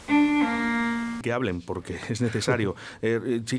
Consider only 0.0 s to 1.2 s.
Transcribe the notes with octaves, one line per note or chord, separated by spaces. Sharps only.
D4
A#3